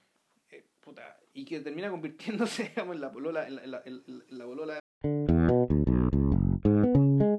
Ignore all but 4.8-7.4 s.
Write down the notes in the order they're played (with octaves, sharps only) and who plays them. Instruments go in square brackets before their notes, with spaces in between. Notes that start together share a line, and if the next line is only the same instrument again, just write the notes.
[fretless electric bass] D3
E2
B2
D2
B1
C#2
F#1
G#2
B3
C#3
G#3